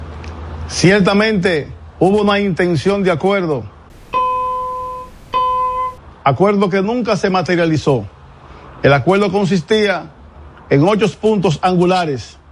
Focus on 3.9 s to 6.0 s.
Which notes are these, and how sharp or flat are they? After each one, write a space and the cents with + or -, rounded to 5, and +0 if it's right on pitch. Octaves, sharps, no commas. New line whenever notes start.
B4 +45
B4 +45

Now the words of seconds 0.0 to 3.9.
Ciertamente hubo una intención de acuerdo,